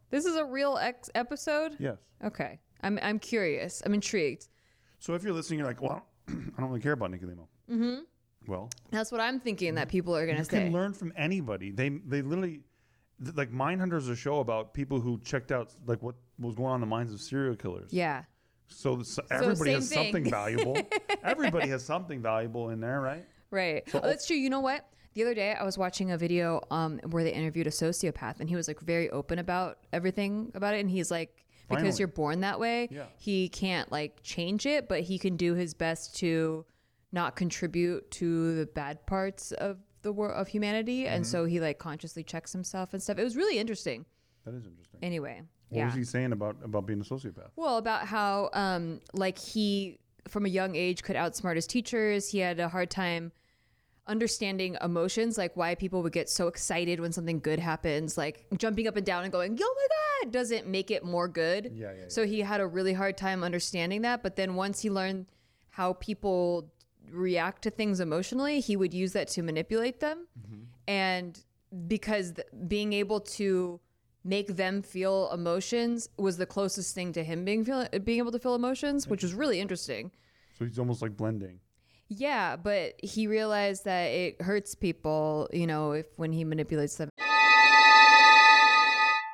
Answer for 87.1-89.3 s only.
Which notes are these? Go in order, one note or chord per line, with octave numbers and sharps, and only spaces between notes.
A5 D#6 B6